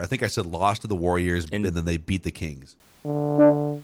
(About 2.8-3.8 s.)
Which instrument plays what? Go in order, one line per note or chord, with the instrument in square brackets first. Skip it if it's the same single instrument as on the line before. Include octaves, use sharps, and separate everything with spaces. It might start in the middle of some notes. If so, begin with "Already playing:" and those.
[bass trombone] D3
[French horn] D4